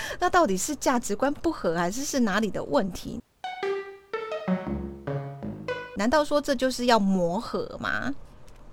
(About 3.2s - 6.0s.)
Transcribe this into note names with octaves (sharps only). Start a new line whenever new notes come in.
F#5
G4
A4
D#5
F#3
C#2
C#3
G#1
B4